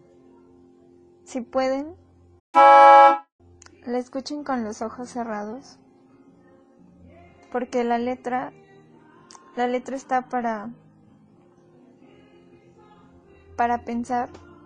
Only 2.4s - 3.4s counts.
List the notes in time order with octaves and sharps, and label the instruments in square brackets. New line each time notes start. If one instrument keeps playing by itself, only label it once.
[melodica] C#4 E4